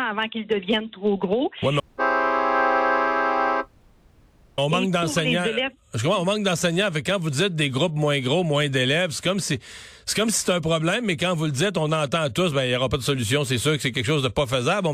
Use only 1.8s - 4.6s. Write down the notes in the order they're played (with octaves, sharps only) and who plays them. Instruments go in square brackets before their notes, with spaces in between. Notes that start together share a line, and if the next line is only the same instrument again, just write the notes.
[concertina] C4 E4 G4 G#4 C5 C#5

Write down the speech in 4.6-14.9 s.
on manque d'enseignants. Je crois on manque d'enseignants. Quand vous dites des groupes moins gros, moins d'élèves, c'est comme si c'est comme si c'était un problème, mais quand vous le dites, on entend tous, ben il n'y aura pas de solution. C'est sûr que c'est quelque chose de pas faisable. On